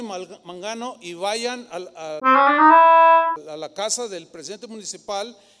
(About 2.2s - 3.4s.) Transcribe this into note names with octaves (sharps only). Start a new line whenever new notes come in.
C4
C#4
D4
D#4
E4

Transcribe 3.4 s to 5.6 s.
la casa del presidente municipal